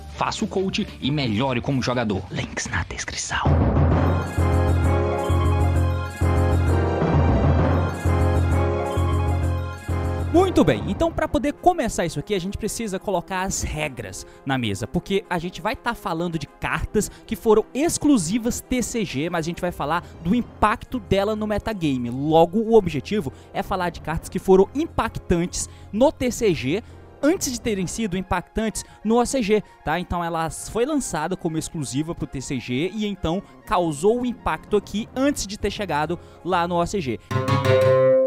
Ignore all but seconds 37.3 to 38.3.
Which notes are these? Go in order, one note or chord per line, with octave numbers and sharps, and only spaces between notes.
C3
C#3
C3
C3